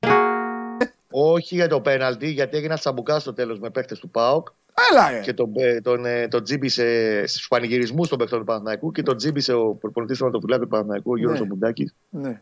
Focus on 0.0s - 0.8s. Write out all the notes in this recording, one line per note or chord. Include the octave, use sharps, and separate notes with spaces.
A#3 F#4 G#4